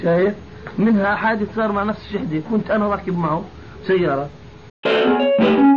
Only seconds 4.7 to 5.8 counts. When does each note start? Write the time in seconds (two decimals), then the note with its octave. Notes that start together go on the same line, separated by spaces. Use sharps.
4.85 F#4 A4 C5 D5 E5
5.04 B3 G#4
5.20 C#5
5.38 A3 D#4 G4 B4
5.58 C#4